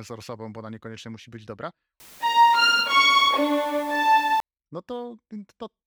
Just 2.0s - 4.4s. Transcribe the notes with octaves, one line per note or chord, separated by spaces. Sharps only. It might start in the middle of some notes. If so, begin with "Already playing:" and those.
A#5
F6
C#6
D4
A5